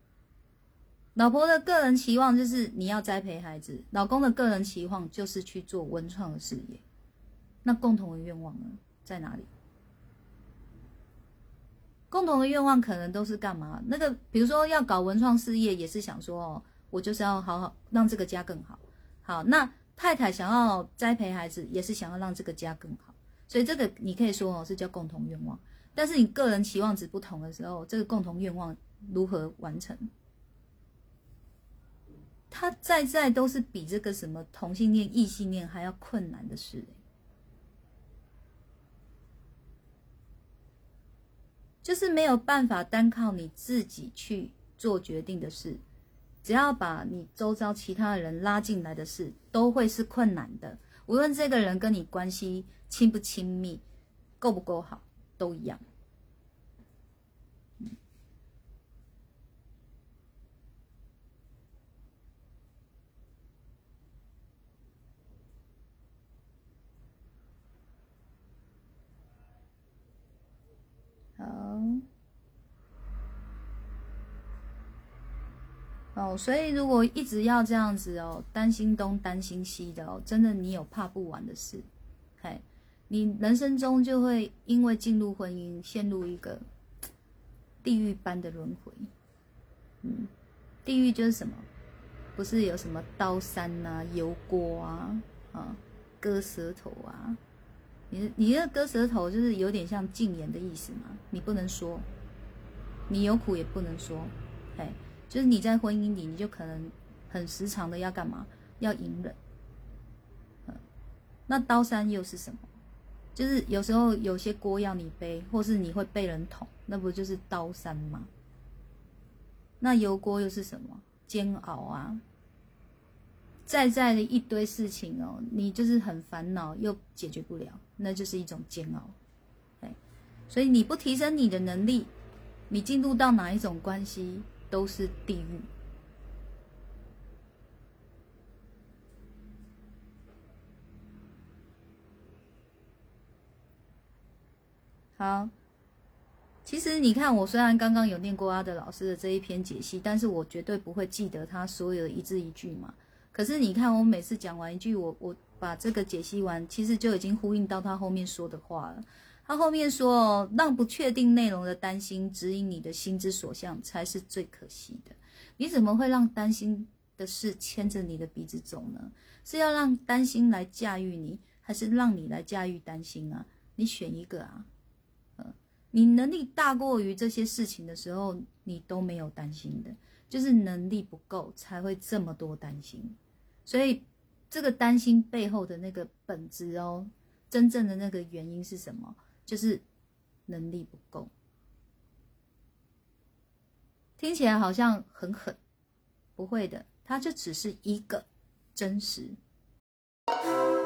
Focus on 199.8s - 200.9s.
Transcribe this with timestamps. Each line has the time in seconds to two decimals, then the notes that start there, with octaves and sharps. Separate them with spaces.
200.28 F#5 G5 A#5
200.43 C3 E4 C5